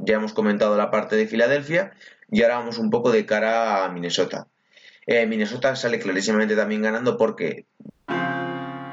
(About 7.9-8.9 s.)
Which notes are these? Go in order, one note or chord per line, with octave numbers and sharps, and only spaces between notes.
C#3 F3 C4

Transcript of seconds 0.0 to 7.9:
Ya hemos comentado la parte de Filadelfia y ahora vamos un poco de cara a Minnesota. Eh, Minnesota sale clarísimamente también ganando porque